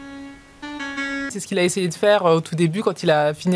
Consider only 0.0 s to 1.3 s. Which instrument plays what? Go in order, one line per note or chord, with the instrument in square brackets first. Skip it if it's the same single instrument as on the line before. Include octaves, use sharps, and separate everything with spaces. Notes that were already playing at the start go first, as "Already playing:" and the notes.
Already playing: [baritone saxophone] C#4
D4
C#4
C#4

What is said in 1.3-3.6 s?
C'est ce qu'il a essayé de faire euh, au tout début quand il a fini